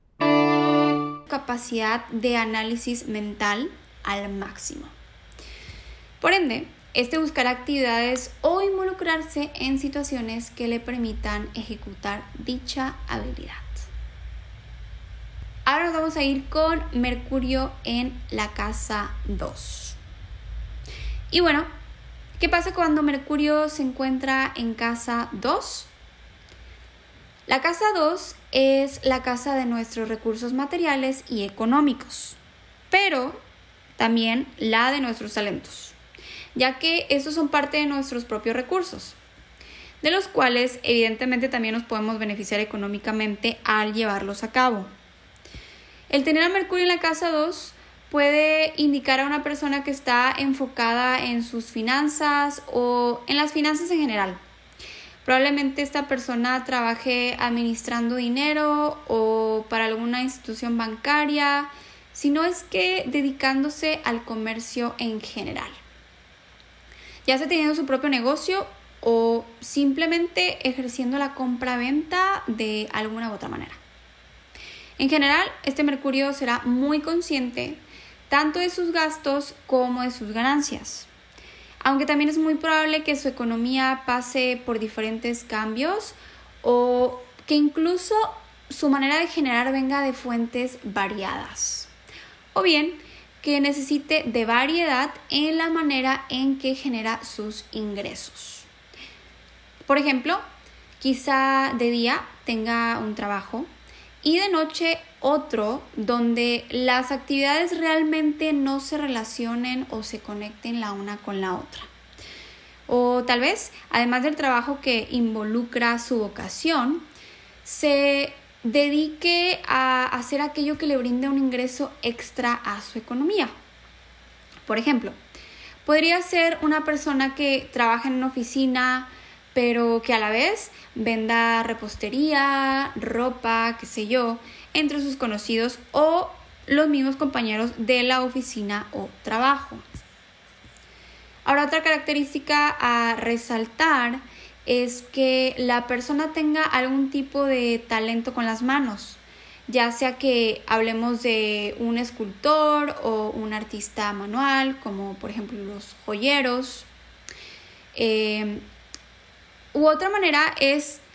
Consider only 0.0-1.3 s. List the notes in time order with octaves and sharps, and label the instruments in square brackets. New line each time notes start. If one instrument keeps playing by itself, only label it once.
[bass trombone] D3 [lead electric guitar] D4 [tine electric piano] E4 D5 B5 [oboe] D6